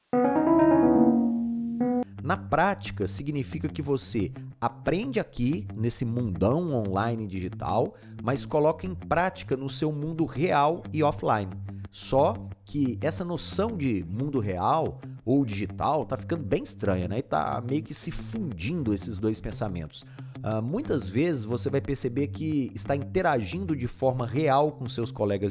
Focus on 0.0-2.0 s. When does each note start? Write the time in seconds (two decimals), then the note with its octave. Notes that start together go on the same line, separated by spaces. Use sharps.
0.13 B3
0.24 C#4
0.36 D#4
0.47 E4
0.59 D#4
0.71 C#4
0.83 B3
0.96 A#3
1.81 B3